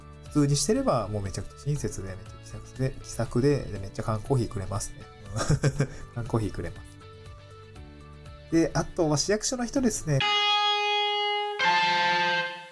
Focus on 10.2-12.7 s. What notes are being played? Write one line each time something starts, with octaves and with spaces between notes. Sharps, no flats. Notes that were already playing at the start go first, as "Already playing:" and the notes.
G#4
C5 A5